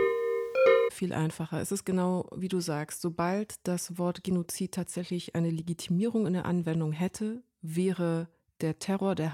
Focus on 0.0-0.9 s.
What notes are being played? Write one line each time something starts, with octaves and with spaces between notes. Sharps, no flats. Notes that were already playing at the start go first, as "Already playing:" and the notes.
Already playing: G4 A#4
C5
G4 A#4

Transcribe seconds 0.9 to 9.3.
viel einfacher. Es ist genau wie du sagst, sobald das Wort Genozid tatsächlich eine Legitimierung in der Anwendung hätte, wäre der Terror der